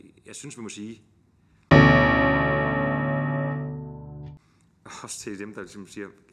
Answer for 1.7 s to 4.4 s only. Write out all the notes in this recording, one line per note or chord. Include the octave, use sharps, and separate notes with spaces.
A1 D2 B2 D3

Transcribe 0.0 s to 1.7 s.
jeg synes, vi må sige,